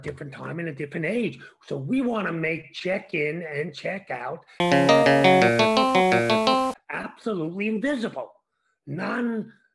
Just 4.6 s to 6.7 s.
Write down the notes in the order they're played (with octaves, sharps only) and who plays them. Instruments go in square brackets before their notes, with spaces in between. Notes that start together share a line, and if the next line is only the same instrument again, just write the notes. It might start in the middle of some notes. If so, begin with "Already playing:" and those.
Already playing: [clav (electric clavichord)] F3
C#3
A#3 D#5
C#3
F#3
A#2
A3
C4
F#3
A#2
A3
C4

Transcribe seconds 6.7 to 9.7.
absolutely invisible, non